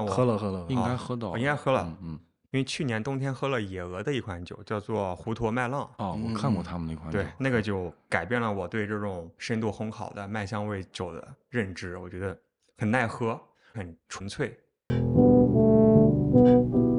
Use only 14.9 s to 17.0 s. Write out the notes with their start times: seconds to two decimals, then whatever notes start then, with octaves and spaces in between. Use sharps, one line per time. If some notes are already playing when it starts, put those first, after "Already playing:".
Already playing: E1
15.15 D2 D3 G3 B3
15.54 E1 A3
15.94 D2 D3 G3
16.33 B1 B3
16.72 B2 B3 E4 G4